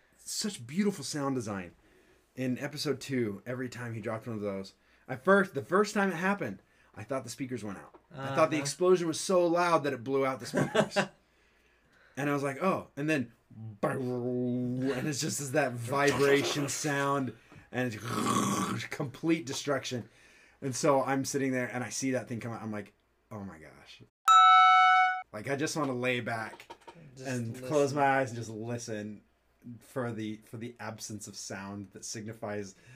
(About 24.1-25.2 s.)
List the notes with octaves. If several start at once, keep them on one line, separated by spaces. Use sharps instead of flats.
F#5 E6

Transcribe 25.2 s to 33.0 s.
Like, I just want to lay back Just and listen. close my eyes and just listen for the for the absence of sound that signifies